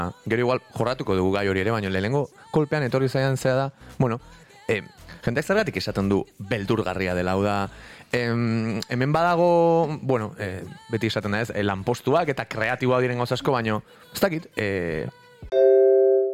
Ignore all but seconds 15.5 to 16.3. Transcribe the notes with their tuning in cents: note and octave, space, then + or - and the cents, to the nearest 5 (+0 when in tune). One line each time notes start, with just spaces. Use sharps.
G4 +0 C5 +30 E5 +0